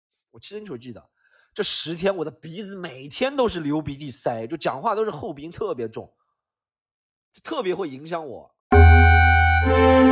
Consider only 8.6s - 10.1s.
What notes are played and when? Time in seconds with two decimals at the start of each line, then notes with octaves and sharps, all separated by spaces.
8.72 E2 F#5 G5
9.66 C4 A4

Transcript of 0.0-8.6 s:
我清楚记得这十天，我的鼻子每天都是流鼻涕塞，就讲话都是后鼻音特别重，特别会影响我。